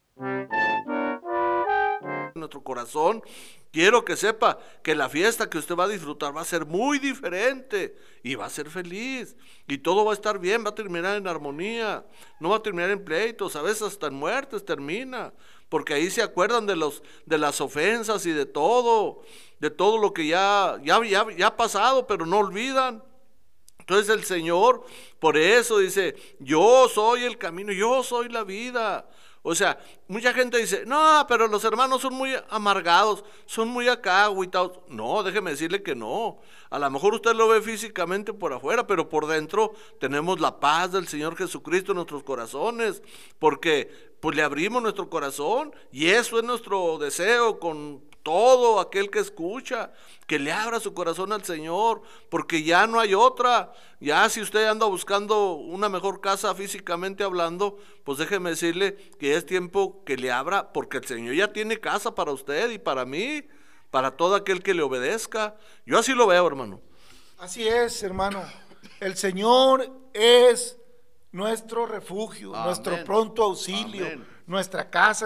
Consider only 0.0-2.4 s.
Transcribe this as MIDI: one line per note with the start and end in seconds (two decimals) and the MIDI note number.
0.19 0.39 48
0.19 0.39 55
0.51 0.75 32
0.51 0.75 45
0.51 0.75 53
0.51 0.75 81
0.86 1.12 59
0.86 1.12 62
0.86 1.12 64
0.86 1.12 66
0.86 1.12 70
0.86 1.12 73
1.25 1.64 65
1.25 1.64 71
1.25 1.64 74
1.65 1.93 68
1.65 1.93 79
2.02 2.23 50
2.02 2.23 54
2.02 2.23 56
2.02 2.23 58
2.02 2.23 60
2.02 2.23 72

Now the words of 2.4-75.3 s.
nuestro corazón, quiero que sepa que la fiesta que usted va a disfrutar va a ser muy diferente y va a ser feliz. Y todo va a estar bien, va a terminar en armonía, no va a terminar en pleitos, a veces hasta en muertes termina, porque ahí se acuerdan de, los, de las ofensas y de todo, de todo lo que ya, ya, ya, ya ha pasado, pero no olvidan. Entonces el Señor, por eso dice, yo soy el camino, yo soy la vida. O sea, mucha gente dice, no, pero los hermanos son muy amargados, son muy acá, agüitados. No, déjeme decirle que no. A lo mejor usted lo ve físicamente por afuera, pero por dentro tenemos la paz del Señor Jesucristo en nuestros corazones, porque pues le abrimos nuestro corazón y eso es nuestro deseo con todo aquel que escucha, que le abra su corazón al Señor, porque ya no hay otra. Ya si usted anda buscando una mejor casa físicamente hablando, pues déjeme decirle que es tiempo que le abra, porque el Señor ya tiene casa para usted y para mí, para todo aquel que le obedezca. Yo así lo veo, hermano. Así es, hermano. El Señor es nuestro refugio, Amén. nuestro pronto auxilio, Amén. Nuestra casa.